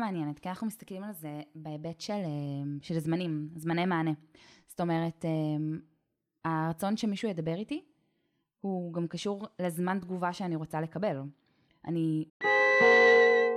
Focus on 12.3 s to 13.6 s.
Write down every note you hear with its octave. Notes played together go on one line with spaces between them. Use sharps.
G#4 C5 B6
A#3 F#5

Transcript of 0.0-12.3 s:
מעניינת, כי אנחנו מסתכלים על זה בהיבט של, אה, של זמנים, זמני מענה. זאת אומרת, אה, הרצון שמישהו ידבר איתי, הוא גם קשור לזמן תגובה שאני רוצה לקבל. אני